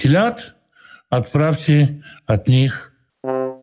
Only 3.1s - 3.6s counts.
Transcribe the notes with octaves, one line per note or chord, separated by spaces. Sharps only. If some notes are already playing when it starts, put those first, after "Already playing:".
C3